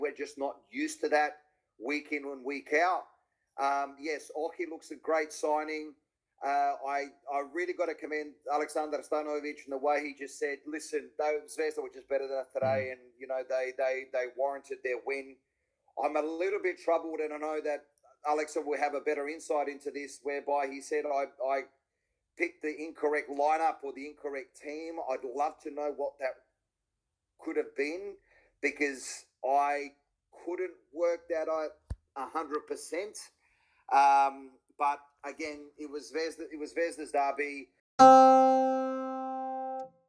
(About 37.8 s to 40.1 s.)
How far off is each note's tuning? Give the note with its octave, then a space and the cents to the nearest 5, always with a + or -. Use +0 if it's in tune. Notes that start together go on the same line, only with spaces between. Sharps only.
C4 +5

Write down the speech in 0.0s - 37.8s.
we're just not used to that week in and week out. Um, yes, Ohi looks a great signing. Uh, I I really got to commend Alexander Stanojevic and the way he just said, "Listen, they, Zvezda were just better than us today, mm. and you know they they they warranted their win." I'm a little bit troubled, and I know that Alexa will have a better insight into this, whereby he said, "I I picked the incorrect lineup or the incorrect team. I'd love to know what that could have been because I couldn't work that out hundred percent. Um, but again, it was Zvezda, it was Zvezda's derby.